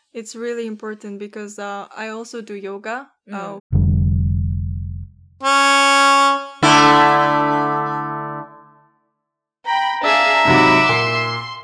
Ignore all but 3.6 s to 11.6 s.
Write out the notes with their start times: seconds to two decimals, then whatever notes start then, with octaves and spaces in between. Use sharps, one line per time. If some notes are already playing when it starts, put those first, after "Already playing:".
3.72 F1 F2 D3 G3
5.43 C#4
6.63 D3 A3 E4
9.67 G5 A#5 B5
10.05 D4 G#4 E5 F5
10.45 G#2 C3 F#3 F#5 B5 D6
10.89 A#2 C6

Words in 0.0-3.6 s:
it's really important because uh, I also do yoga uh, mm.